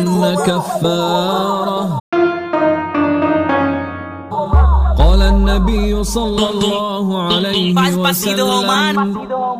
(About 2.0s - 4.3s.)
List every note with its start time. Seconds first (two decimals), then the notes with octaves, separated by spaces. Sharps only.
2.13 F4
2.53 D#4
2.94 D4
3.22 D#4
3.49 C#4